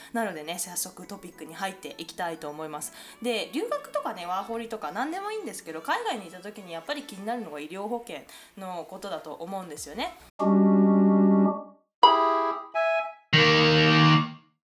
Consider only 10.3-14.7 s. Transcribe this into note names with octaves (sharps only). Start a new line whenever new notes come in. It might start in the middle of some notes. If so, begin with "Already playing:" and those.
G3 G#3 C#4 D4 F#4 G4
E4 G4 G#4 B5
E5 G#5
D#3 A#3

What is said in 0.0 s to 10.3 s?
なのでね早速トピックに入っていきたいと思います。で留学とかねワーホリとか何でもいいんですけど海外にいた時にやっぱり気になるのが医療保険のことだと思うんですよね。